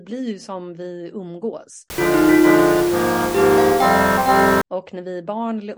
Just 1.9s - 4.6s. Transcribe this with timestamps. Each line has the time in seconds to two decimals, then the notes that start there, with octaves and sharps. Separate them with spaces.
1.98 D3 F3 G#3 F4
2.14 D#4
2.29 F4
2.43 D3 F3 G#3 F4
2.89 G#2 F3 A#3
3.34 G#2 F3 A#3 G4
3.58 F5
3.80 F2 C3 G3 C4 G5
4.26 F2 C3 G3 C4 G5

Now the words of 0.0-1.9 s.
blir ju som vi umgås.